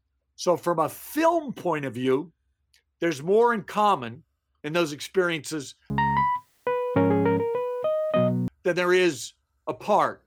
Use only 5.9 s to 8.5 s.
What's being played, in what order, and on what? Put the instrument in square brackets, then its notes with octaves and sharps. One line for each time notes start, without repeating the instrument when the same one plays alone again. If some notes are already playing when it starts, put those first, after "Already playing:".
Already playing: [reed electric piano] C#2 C#3 G#3
A#5
B5
B4
G#2 F3 G#3 C#4 A#4
G#4
A#4
A#4
B4
D#5
B2 F#3 B3 D#5